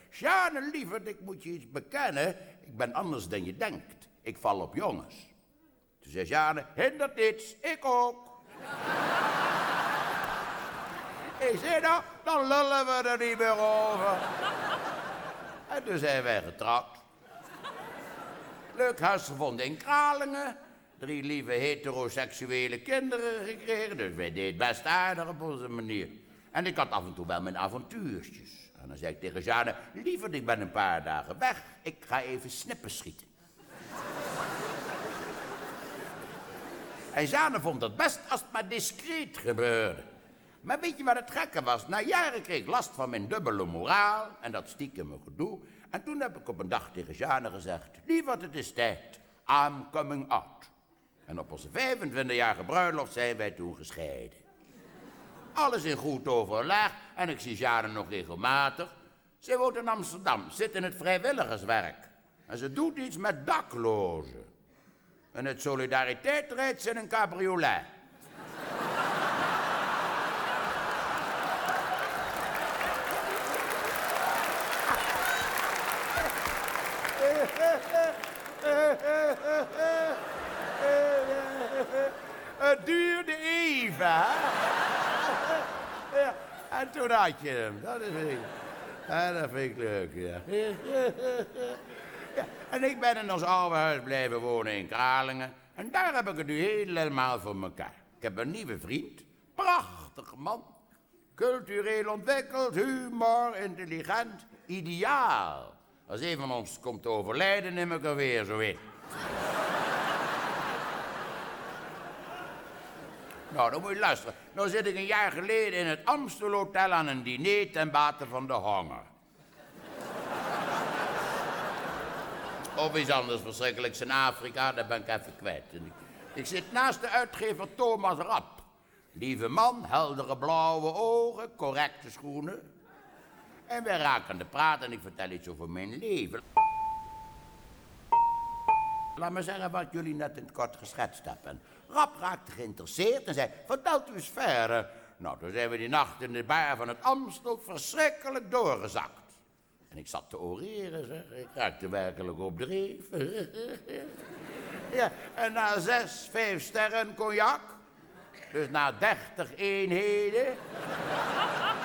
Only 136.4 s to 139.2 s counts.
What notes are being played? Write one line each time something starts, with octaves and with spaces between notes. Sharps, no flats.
A5
A#5
A5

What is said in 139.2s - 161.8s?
Laat me zeggen wat jullie net in het kort geschetst hebben. Rapp raakte geïnteresseerd en zei, vertelt u eens verder. Nou, toen zijn we die nacht in de bar van het Amstel verschrikkelijk doorgezakt. En ik zat te oreren, zeg. Ik raakte werkelijk op dreef. ja, en na zes, vijf sterren cognac, dus na dertig eenheden,